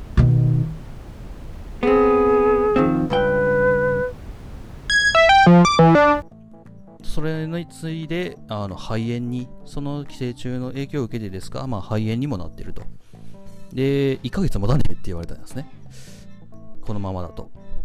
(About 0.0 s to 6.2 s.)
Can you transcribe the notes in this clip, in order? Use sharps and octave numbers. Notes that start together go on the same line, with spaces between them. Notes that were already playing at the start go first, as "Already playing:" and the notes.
B2 D#3
B3 C4 G#4
D#3 F3 C4
C#2 G2 B4 G5
G#6
E5
G5
F3
D6
E3
D4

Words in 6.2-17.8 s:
それについであの肺炎にその寄生虫の影響を受けてですか、まあ、肺炎にもなってると で1ヶ月もたねって言われたんですね このままだと。